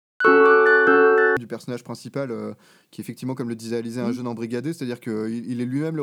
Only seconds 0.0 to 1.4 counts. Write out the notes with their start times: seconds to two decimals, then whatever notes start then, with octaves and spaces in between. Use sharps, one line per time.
0.20 F#6
0.24 C#4 F#4 A4 C#6 E6
0.45 D6 F#6
0.66 F#6 A6
0.87 C#4 F#4 A4 E6 G6
1.18 F#6 A6